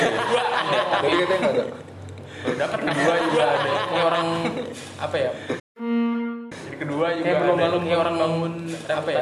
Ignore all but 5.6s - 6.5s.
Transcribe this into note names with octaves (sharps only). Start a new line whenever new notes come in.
A#3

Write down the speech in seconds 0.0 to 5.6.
kedua. Ada. Tapi katanya nggak ada. Udah kan kedua juga ada. Orang apa ya?